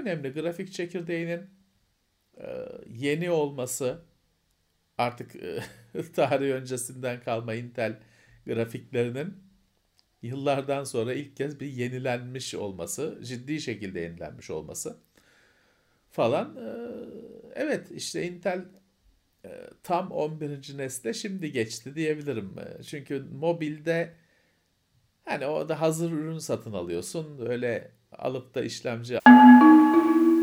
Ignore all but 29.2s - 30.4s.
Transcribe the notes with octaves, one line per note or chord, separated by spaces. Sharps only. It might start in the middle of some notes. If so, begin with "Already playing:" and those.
B3
D#4
E4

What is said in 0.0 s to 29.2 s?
önemli. Grafik çekirdeğinin e, yeni olması artık e, tarih öncesinden kalma Intel grafiklerinin yıllardan sonra ilk kez bir yenilenmiş olması, ciddi şekilde yenilenmiş olması falan. E, evet işte Intel tam 11. nesle şimdi geçti diyebilirim. Çünkü mobilde Hani o da hazır ürün satın alıyorsun. Öyle alıp da işlemci,